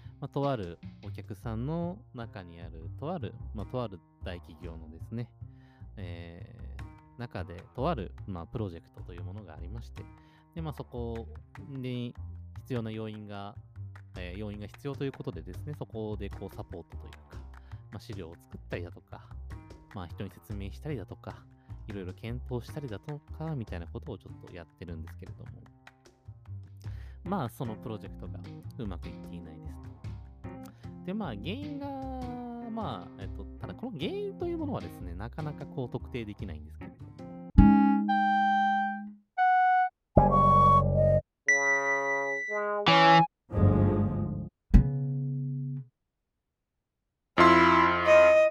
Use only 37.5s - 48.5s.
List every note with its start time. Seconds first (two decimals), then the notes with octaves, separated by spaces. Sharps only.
37.58 G#3 C#4 D#4
38.09 G5
39.38 F#5
40.17 F#1 G3 G#5
40.31 C#6
40.94 D#5
41.48 C#3 B6
42.49 G#3
42.88 E3 C#4 G#5
43.51 G1 D2 G#2 D3 F3 G#3
44.74 C#3 B3
47.38 F2 E4 F4 C6
48.06 D#5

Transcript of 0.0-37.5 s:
まあ、とあるお客さんの中にある、とある、まあ、とある大企業のですね、えー中で、とある、まあ、プロジェクトというものがありまして、で、まあ、そこに必要な要因が、えー要因が必要ということでですね、そこでこうサポートというか、まあ、資料を作ったりだとか、まあ、人に説明したりだとか、いろいろ検討したりだとか、みたいなことをちょっとやってるんですけれども、まあ、そのプロジェクトがうまくいっていないですと。で、まあ、原因が、まあ、えっと、ただこの原因というものはですね、なかなかこう特定できないんですけど、